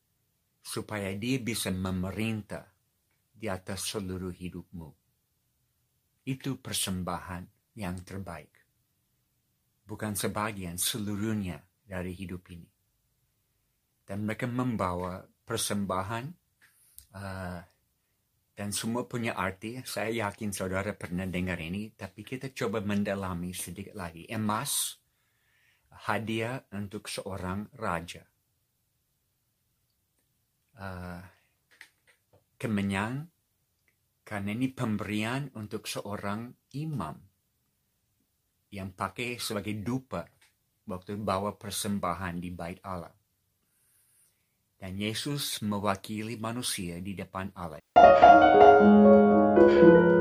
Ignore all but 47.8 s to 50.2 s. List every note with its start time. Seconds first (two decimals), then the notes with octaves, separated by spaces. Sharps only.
47.96 F5
48.03 C#5 D#5
48.22 F5
48.29 D#4
48.41 F#5
48.54 G#4
48.61 F5
48.80 G#3
49.05 C#5
49.31 D#4
49.56 F4 B4
49.75 B4
49.82 F3
49.87 B4
49.95 A#4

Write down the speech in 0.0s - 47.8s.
supaya dia bisa memerintah di atas seluruh hidupmu. Itu persembahan yang terbaik. Bukan sebagian, seluruhnya dari hidup ini. Dan mereka membawa persembahan uh, dan semua punya arti. Saya yakin saudara pernah dengar ini, tapi kita coba mendalami sedikit lagi. Emas, hadiah untuk seorang raja. Uh, kemenyan karena ini pemberian untuk seorang imam yang pakai sebagai dupa waktu bawa persembahan di bait Allah. Dan Yesus mewakili manusia di depan Allah.